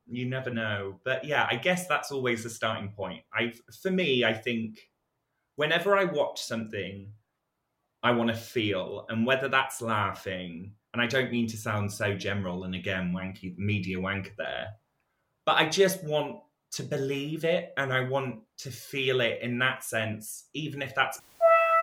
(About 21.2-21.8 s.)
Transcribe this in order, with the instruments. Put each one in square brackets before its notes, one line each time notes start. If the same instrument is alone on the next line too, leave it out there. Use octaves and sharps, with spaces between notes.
[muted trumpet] E5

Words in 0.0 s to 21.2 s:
You never know. But yeah, I guess that's always the starting point. I for me, I think whenever I watch something, I want to feel, and whether that's laughing, and I don't mean to sound so general and again wanky media wanker there, but I just want to believe it and I want to feel it in that sense, even if that's